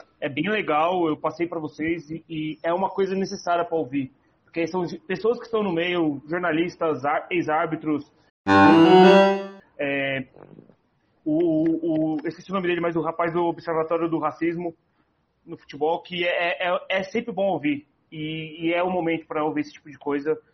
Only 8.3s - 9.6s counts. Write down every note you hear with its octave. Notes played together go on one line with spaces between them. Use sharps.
G2
E3
F#3
G3